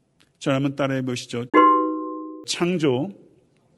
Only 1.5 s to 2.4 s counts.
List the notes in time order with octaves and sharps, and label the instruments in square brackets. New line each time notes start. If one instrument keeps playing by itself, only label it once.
[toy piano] D#4 F#4 G4 B4 C6